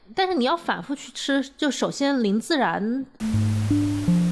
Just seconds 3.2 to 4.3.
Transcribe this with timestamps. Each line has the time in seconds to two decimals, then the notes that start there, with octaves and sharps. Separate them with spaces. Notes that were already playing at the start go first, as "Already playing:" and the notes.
Already playing: A3
3.33 G#2
3.70 D4
4.08 F3